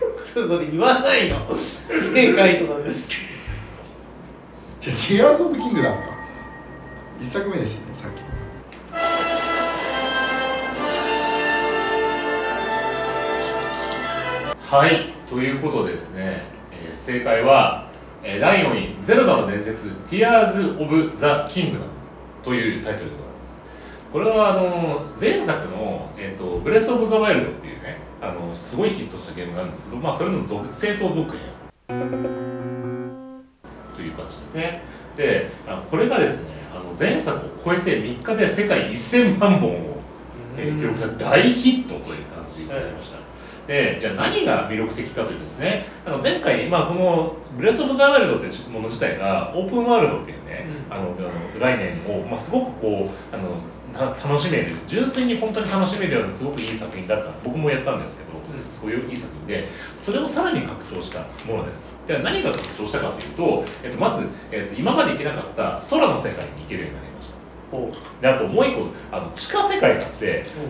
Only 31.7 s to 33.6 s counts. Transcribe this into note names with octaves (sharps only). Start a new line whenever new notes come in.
B2 B3
C4
B2 C4
C4
B2
B2
B2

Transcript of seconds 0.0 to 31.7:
そこで言わないの？正解とかで。じゃあティアーズ・オブ・キングダムか。一作目でしたねさっき。はいということでですね、えー正解は、えー第4位「ゼルダの伝説 Tears of the Kingdom」というタイトルでございますこれはあの前作の、えーと「ブレス・オブ・ザ・ワイルド」っていうねあのすごいヒットしたゲームなんですけど、まあ、それの続正当続編